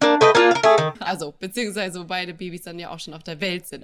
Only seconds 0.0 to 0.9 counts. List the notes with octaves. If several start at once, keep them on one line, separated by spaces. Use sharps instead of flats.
A#3 D4
A3 B4 D#5 G5
A#3 D4 F4
A#4 F5
A3 G#4
D#3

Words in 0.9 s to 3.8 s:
Also, beziehungsweise beide Babys dann ja auch schon auf der Welt sind.